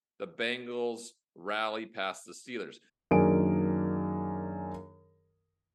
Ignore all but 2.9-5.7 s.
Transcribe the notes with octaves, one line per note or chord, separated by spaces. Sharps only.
F#2 D#3 A#3 D4 G#4 D7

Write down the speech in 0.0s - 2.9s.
the Bengals rally past the Steelers.